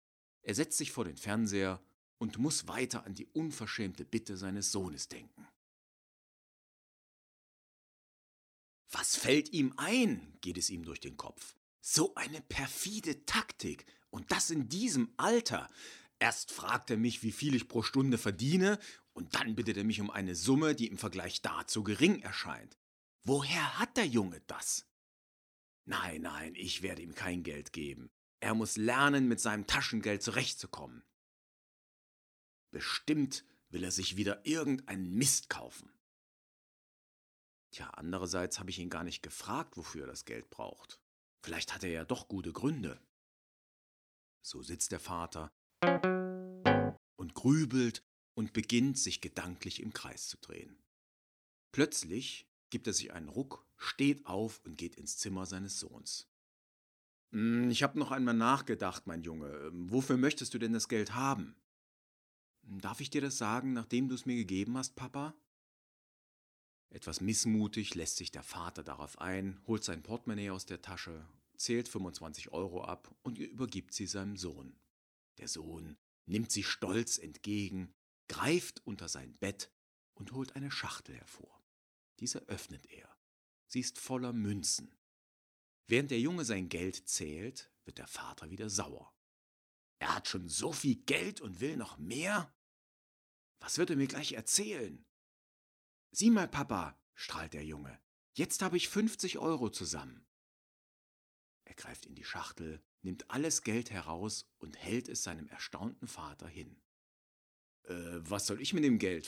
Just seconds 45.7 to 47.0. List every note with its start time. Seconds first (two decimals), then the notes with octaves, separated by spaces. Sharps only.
45.82 F3 C#4
46.04 F#3
46.66 G#1 B3 C#4 G5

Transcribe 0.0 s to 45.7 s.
Er setzt sich vor den Fernseher und muss weiter an die unverschämte Bitte seines Sohnes denken. Was fällt ihm ein? geht es ihm durch den Kopf. So eine perfide Taktik. Und das in diesem Alter. Erst fragt er mich, wie viel ich pro Stunde verdiene, und dann bittet er mich um eine Summe, die im Vergleich dazu gering erscheint. Woher hat der Junge das? Nein, nein, ich werde ihm kein Geld geben. Er muss lernen, mit seinem Taschengeld zurechtzukommen. Bestimmt will er sich wieder irgendeinen Mist kaufen. Tja, andererseits habe ich ihn gar nicht gefragt, wofür er das Geld braucht. Vielleicht hat er ja doch gute Gründe. So sitzt der Vater